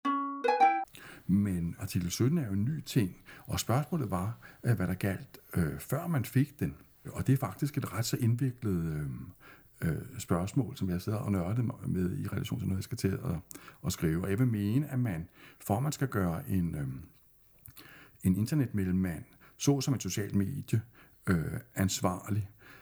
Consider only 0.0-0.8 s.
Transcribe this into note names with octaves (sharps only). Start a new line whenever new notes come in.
C#4
B4 G#5
E4 G5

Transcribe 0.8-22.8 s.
Men artikel 17 er jo en ny ting, og spørgsmålet var, øh, hvad der galt, øh, før man fik den. Og det er faktisk et ret så indviklet øh, øh, spørgsmål, som jeg sidder og nørder med i relation til noget, jeg skal til at, at skrive. Og jeg vil mene, at man, for man skal gøre en, øh, en internetmellemmand, så som et socialt medie, øh, ansvarlig,